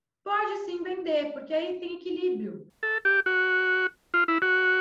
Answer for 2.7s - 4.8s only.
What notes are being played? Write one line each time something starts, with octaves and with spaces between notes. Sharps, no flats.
A4
G4
F#4
F4
E4
F#4